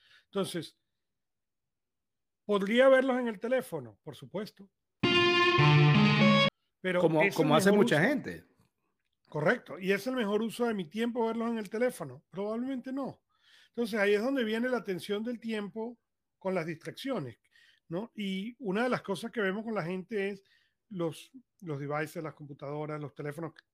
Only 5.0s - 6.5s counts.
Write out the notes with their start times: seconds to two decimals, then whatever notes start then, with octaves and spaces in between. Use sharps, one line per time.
5.05 F4
5.58 D3
5.95 G#3
6.21 C#5